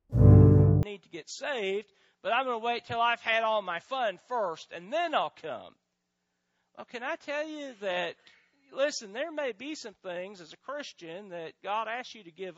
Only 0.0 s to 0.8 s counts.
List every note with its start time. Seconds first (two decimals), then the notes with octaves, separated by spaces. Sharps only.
0.14 B1 G2 D3